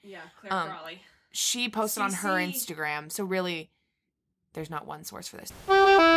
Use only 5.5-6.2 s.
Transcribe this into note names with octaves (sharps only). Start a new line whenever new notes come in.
G4
G4
E4